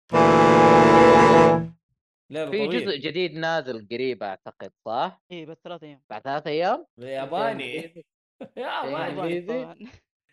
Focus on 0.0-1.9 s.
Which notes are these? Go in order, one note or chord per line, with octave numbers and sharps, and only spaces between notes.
D2 A#2 E3